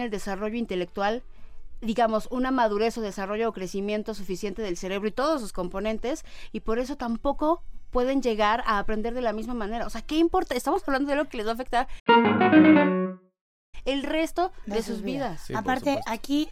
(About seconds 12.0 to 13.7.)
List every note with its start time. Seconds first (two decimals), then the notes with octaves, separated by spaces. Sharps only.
12.09 A#3 A#4
12.25 G#2 G#4
12.41 G#2 F#4
12.52 D#4
12.56 F#3
12.64 D#4
12.72 F#3 D4